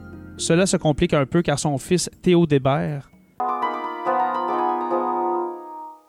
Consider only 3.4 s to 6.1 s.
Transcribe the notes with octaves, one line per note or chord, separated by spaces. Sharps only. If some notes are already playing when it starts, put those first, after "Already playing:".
Already playing: G#3 B3 F4
D6
A#3 D#4 B5
D6
B5
F3 B3 F4 G#5
A#5
B5
G#3 B3 D#4 D6
G#5
G#5
A#5
F3 G#3 B3